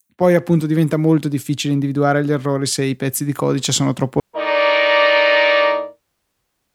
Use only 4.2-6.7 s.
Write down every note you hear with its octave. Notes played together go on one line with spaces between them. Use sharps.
A2 D#4 A#4 D5